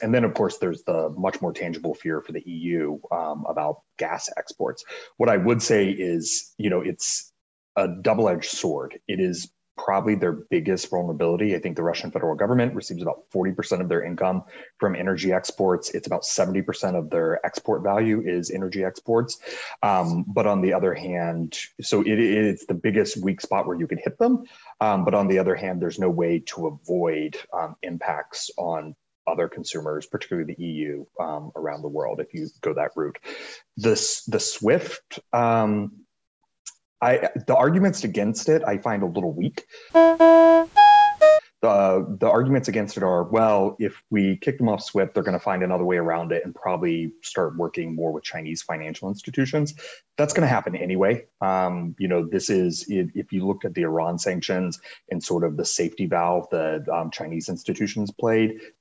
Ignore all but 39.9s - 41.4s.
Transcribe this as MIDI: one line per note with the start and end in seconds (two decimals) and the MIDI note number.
39.95 40.11 64
40.20 40.59 64
40.77 41.08 80
41.22 41.37 75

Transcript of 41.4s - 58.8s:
The, the arguments against it are well, if we kick them off SWIFT, they're going to find another way around it and probably start working more with Chinese financial institutions. That's going to happen anyway. Um, you know, this is if, if, you look at the Iran sanctions and sort of the safety valve that um, Chinese institutions played.